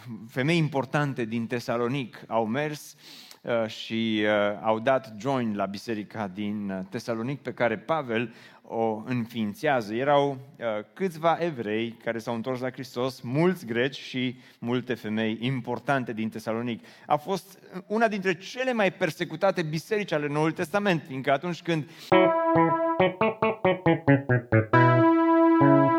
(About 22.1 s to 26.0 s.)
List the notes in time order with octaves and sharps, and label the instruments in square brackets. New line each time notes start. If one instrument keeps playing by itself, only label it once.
[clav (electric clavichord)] F#3 [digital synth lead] E4
[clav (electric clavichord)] E3
F#3
A3
A3
F#3
E3
C#3
B2
A2
[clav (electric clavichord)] B2 [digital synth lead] E4
[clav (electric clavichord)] C#3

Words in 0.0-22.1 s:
femei importante din Tesalonic au mers uh, și uh, au dat join la biserica din Tesalonic pe care Pavel o înființează. Erau uh, câțiva evrei care s-au întors la Hristos, mulți greci și multe femei importante din Tesalonic. A fost una dintre cele mai persecutate biserici ale Noului Testament, fiindcă atunci când